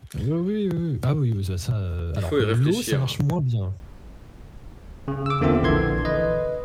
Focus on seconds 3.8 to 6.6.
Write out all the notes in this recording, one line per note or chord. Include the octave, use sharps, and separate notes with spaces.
C#3
D6 E6
E2 D3 A#3 C4 F4 E5
A#1 D3 E3 C6 G#6
B4 D#5